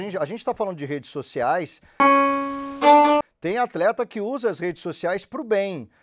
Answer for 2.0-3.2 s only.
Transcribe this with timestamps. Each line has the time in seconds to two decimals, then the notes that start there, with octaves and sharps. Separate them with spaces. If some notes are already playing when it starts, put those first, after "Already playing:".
Already playing: C#4
2.81 D4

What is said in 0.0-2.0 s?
a gente está falando de redes sociais.